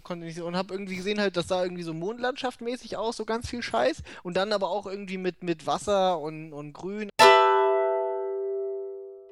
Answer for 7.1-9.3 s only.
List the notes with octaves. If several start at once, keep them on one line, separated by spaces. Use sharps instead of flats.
G4 B4 E5 A5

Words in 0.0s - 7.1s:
konnte nicht so, und habe irgendwie gesehen halt, das sah irgendwie so Mondlandschaftmäßig aus, so ganz viel Scheiß. Und dann aber auch irgendwie mit, mit Wasser und, und Grün,